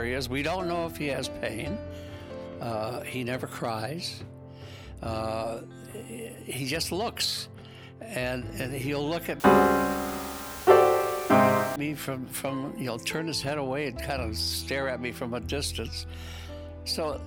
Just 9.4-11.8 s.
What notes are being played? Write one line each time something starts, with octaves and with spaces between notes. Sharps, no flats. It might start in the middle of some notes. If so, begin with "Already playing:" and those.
C#2 G3 C4 F#4 G#4 F#5
F#4 G4 A4 C5 D5 G5
G#2 C3 C4 D#4 G4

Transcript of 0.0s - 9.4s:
he is. We don't know if he has pain. Uh, he never cries. Uh, he just looks, and and he'll look at